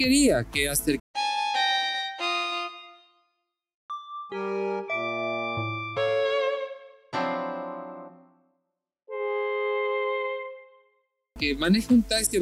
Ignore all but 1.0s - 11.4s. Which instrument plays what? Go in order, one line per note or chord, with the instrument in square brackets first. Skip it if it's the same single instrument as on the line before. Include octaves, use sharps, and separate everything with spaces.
[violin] G#5 A5
G5 A#6
F4 D#6
[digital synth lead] D6
[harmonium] G3 A#4 G#5 [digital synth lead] G4
[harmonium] A#2 [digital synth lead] E5 [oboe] D6
[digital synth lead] A2
[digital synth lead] A4 [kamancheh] C#5 [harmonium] F5
[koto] F3 F#3 C4 D4 E4
[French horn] G#4 [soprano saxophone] C5